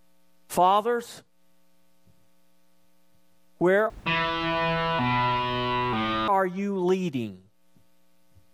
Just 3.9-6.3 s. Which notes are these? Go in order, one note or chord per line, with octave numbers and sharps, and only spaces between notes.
E3
B2
A2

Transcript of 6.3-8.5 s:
are you leading